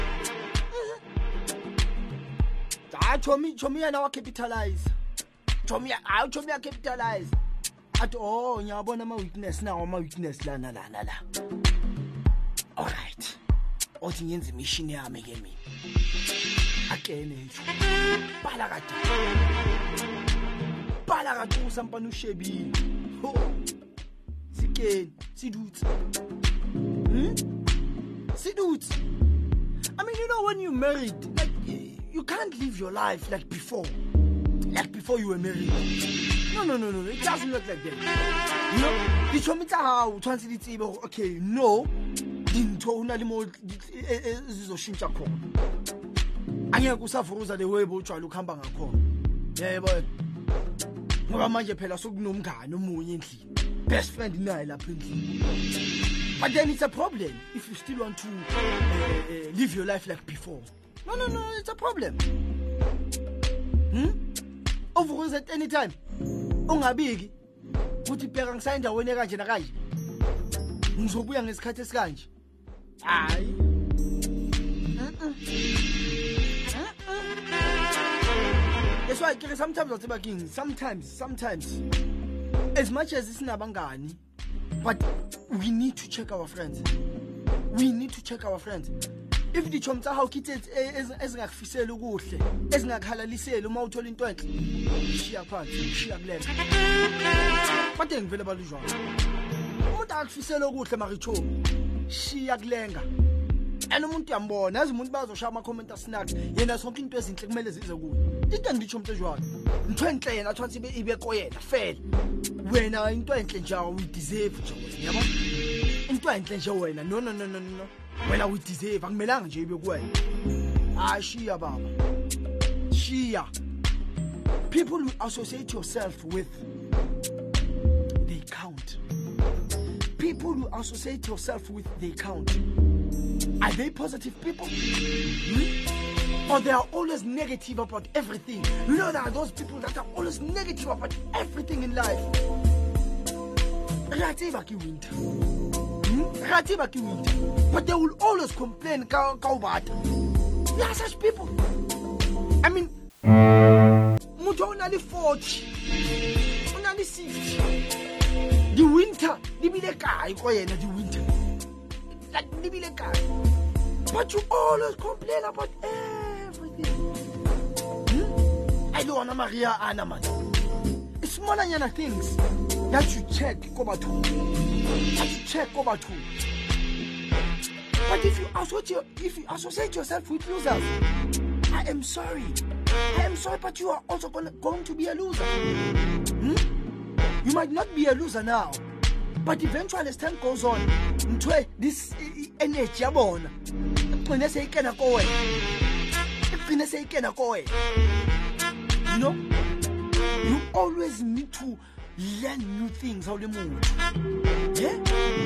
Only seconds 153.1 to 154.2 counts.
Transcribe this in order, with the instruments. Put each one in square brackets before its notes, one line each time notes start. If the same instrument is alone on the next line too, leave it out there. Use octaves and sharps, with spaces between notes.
[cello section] A2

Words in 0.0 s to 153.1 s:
hayi chomi chomi yena wa capitalize chomi ya- hayi chomi ya capitalize athi oh ngiyabona ama weakness nawo ama weakness lana lana la. Alright othi ngenza imission yami ke mina akene nje bala kade bala kade usampana ushebile ho sikeni sidutse hmm sidutse I mean, you know, when you married, like you can't live your life like before, like before you were married. No, no, no, no, it doesn't work like that. You know, di chomi tsa hao tshwanetse di tsebe hore, okay, no, dintho ho na le mo zizoshintsha khona. Angeke usavuruza the way botshwala ukuhamba ngakhona. Yebo. Ngoba manje phela sokunomngane omunye endlini. Best friend naye lapha endlini. But then it's a problem if you still want to uh, uh, live your life like before. No, no, no, it's a problem. Hmm? Overrules at any time. Ungabiki ukuthi bheka ngisaya endaweni ekanje nakanje. Ngizobuya ngesikhathi esikanje. Hayi. Mm-mm. Mm-mm. That's why ke re sometimes wa tseba king sometimes sometimes. As much as isinabangani but we need to check our friends. We need to check our friends. If dichomi tsa gago ke tse ez- ezingakufiseli ukuhle ezingakhalaliseli uma uthola into enhle shiya phansi shiya kulenga kade ngivele balujwana umuntu akufiseli okuhle marichomi shiya kulenga. And umuntu uyambona yazi umuntu bazoshaya ama-comment asinax yena sonke into ezinhle kumele zize kuyo into engiditsho umuntu ejwana into enhle yena athiwa ibe ibe koyena fela wena into enhle nje uyideserve nje yabo? Into enhle nje wena no no no no no wena uyideserve akumelanga nje ibe kuwena hayi shiya baba. Shiya. People you associate yourself with they count people you associate yourself with they count are they positive people? Hmm? Or they are always negative about everything? You know, there are those people that are always negative about everything in life. Rativa ki winter. Hmm? Ki winter. But they will always complain ka. There are such people. I mean,